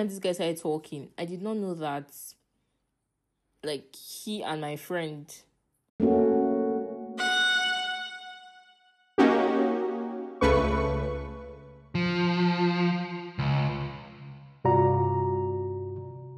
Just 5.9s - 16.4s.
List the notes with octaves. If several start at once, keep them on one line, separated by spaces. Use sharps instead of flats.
A3 A#3 C#4 F#4
F#5
A#3 C#4 D#4 F#4 G4
C#2 C#3 A3 B4 C#6
F3
C#2
G2 C3 F4 F#4 D5 A#5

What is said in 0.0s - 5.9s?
and this guy started talking, I did not know that like he and my friend